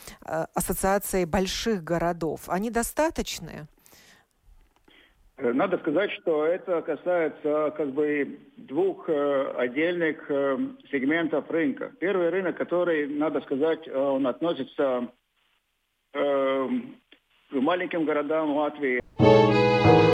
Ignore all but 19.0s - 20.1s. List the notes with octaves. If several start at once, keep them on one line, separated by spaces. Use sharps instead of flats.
B1 A2 G#3 D#4 G#4 A4 C#5
G#4 B4
A1 G#2 D#3